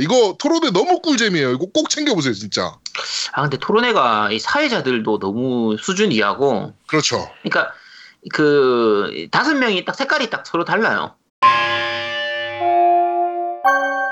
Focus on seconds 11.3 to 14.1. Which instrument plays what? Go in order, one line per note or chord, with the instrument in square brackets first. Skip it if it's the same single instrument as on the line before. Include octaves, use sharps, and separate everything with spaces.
[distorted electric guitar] D5 G#5 [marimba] C6
[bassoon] F4
[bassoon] C#4 [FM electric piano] G5 C#6 G6